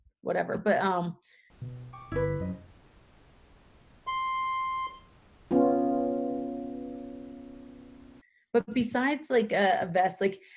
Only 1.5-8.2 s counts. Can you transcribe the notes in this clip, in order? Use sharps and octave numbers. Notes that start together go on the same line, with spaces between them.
B2
G5 C#6 D6
G1 E4 B4
B6
F#2 C3 C5 D#5
C6
B3 C#4 F4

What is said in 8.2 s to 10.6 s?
but besides like a, a, vest, like,